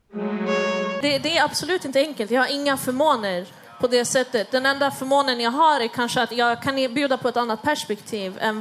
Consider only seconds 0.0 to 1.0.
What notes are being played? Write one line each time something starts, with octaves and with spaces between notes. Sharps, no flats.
F#3 G#3 A3
C#5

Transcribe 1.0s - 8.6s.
det, det är absolut inte enkelt. Jag har inga förmåner på det sättet. Den enda förmånen jag har är kanske att jag kan bjuda på ett annat perspektiv än